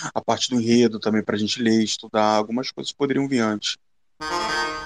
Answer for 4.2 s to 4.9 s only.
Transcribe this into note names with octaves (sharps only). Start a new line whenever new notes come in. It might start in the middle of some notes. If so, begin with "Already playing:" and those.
D#3
F3
A3
D#3